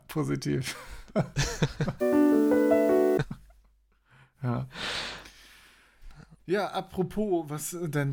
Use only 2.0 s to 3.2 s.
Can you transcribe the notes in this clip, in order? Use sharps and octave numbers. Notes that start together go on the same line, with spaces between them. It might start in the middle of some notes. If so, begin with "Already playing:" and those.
Already playing: B3 F#4 D5
D4
A3
B4
E5
F#4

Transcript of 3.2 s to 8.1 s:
ja. Ja, apropos, was denn